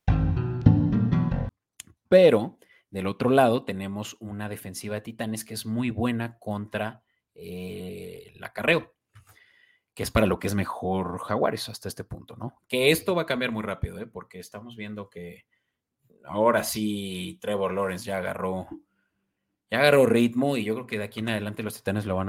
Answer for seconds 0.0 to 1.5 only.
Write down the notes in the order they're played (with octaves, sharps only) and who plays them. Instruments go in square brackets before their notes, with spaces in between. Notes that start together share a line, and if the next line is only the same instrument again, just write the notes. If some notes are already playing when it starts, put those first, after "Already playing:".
[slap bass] G#1 F2 G#2
B2
G#2 E3 A#3 D4
A#2 G3 A3 A#3
B2 E3 F#3
F1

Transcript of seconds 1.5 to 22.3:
Pero del otro lado tenemos una defensiva de Titanes que es muy buena contra eh, el acarreo, que es para lo que es mejor Jaguares hasta este punto, ¿no? Que esto va a cambiar muy rápido, ¿eh? porque estamos viendo que ahora sí Trevor Lawrence ya agarró ya agarró ritmo y yo creo que de aquí en adelante los titanes lo van